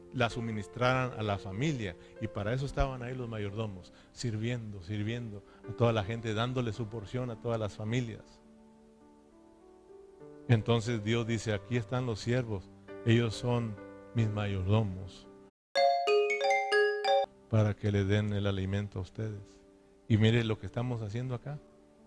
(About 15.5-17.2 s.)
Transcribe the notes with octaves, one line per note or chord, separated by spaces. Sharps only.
C#5 F5
G#4 D#7
C#7
C#5 G5
C7
G#4 G#6
C#5 G5